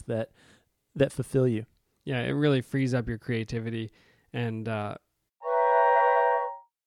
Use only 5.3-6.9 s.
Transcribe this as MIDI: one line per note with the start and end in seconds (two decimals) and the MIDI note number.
5.44 6.43 71
5.44 6.58 73
5.44 6.43 76
5.44 6.58 79
5.44 6.58 82
5.44 6.43 85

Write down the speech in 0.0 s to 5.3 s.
that that fulfill you. Yeah, it really frees up your creativity and uh,